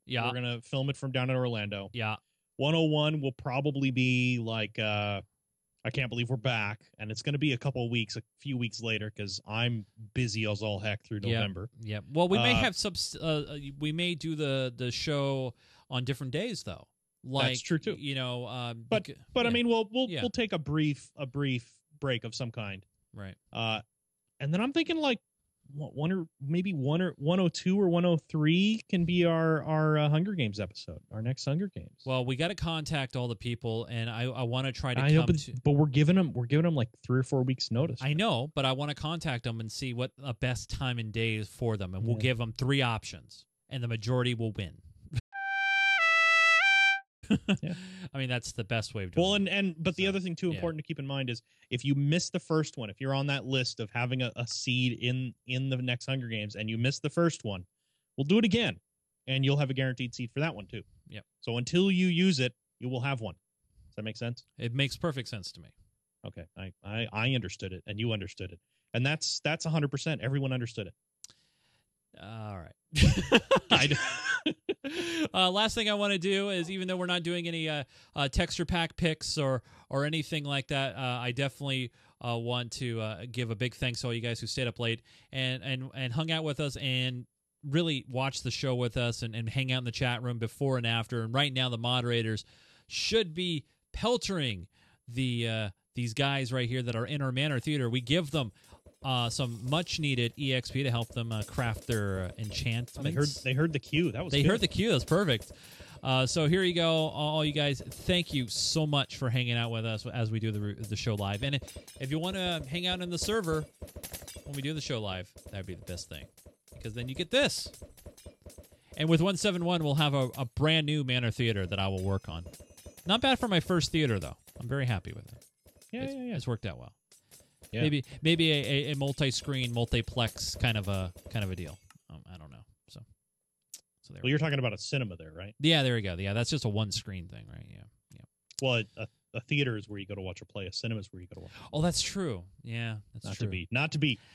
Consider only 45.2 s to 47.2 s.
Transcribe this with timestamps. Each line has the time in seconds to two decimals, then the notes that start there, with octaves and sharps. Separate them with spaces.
45.35 G5
45.99 E5
46.62 G5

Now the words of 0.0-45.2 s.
Yeah. We're gonna film it from down in Orlando. yeah, 101 will probably be like. uh I can't believe we're back, and it's gonna be a couple of weeks, a few weeks later, because I'm busy as all heck through November. yeah. Well, we may Uh, have subs. Uh, we may do the the show on different days, though. Like That's true, too. You know, um, But bec- but I mean, we'll we'll Yeah. we'll take a brief a brief break of some kind. right. Uh, and then I'm thinking like one one or maybe one or 102 or 103 can be our our uh, Hunger Games episode, our next Hunger Games. Well, we got to contact all the people, and I I want to try to I know, but, to. but we're giving them we're giving them like three or four weeks notice. I know, but I want to contact them and see what the best time and day is for them, and we'll Yeah. give them three options, and the majority will win.